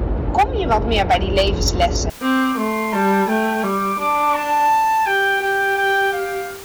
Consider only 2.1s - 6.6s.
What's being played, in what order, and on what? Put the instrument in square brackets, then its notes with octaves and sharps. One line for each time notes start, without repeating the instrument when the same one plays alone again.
[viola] C4 [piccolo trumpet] D6
[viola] A3 [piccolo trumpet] C6
[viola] G3 [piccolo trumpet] A5
[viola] A3 [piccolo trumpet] G5
[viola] G3 [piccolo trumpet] D6
[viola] D4 [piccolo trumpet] D6
[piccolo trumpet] A5
[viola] G4 [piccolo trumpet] G5
[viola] G4 [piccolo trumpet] G5
[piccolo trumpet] G5
F5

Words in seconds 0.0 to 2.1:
kom je wat meer bij die levenslessen.